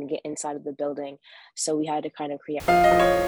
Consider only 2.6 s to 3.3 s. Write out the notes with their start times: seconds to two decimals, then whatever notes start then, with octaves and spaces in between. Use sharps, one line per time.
2.68 F3 F5
2.84 D#5
2.91 F3
2.99 C#5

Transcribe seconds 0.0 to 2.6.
to get inside of the building. So, we had to kind of create